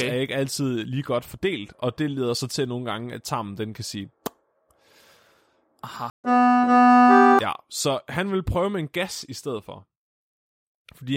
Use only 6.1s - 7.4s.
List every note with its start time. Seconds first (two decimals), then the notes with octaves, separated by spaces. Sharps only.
6.26 B3
6.67 B3
7.09 G4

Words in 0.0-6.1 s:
okay. er ikke altid lige godt fordelt, og det leder så til nogle gange, at tarmen den kan sige, Aha.